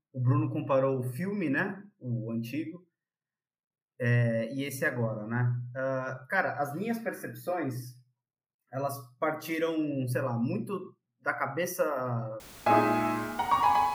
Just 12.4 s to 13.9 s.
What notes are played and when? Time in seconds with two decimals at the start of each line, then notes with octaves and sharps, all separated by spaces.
12.66 A#2 G#3 D#4 E5 G#5
13.39 F#5 A#5
13.51 A#5 C#6
13.63 G#5 B5
13.75 G#5 B5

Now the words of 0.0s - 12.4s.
O Bruno comparou o filme, né? O antigo. É, e esse agora, né? Uh, cara, as minhas percepções, elas partiram, sei lá, muito da cabeça,